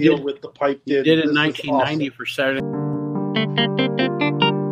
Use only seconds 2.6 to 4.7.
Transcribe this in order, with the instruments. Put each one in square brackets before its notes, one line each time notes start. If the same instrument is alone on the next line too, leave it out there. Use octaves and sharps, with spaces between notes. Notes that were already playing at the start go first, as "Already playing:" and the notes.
Already playing: [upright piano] D3 G3 A#3
D3
D3
G3
[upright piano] D3 [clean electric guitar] A3
[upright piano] G3 [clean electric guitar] A#3
[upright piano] A#3 [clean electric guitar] C4
[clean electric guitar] C4 [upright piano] F4
[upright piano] D3 [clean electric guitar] D4
[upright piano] G3 [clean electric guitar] A#4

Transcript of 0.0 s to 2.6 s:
deal did- with the piped in. You did it in "This is 1990 for Saturday